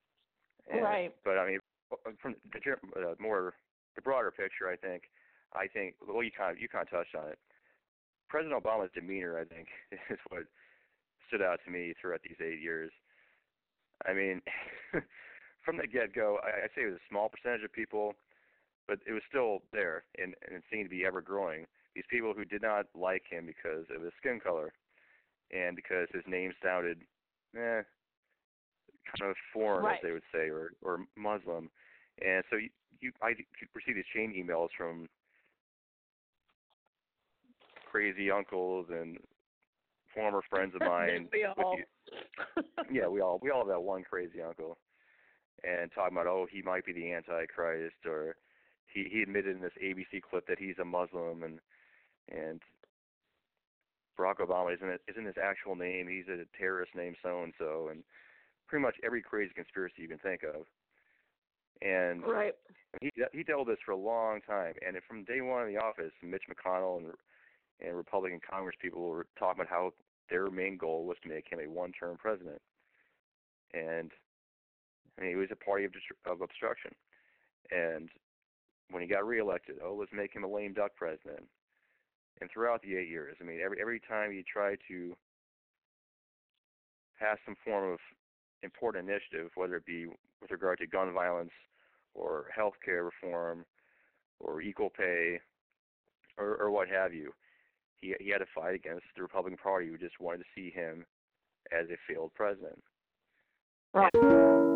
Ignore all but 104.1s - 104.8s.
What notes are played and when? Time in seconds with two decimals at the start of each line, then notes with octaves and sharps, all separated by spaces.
104.14 A#4
104.22 C#4
104.30 E4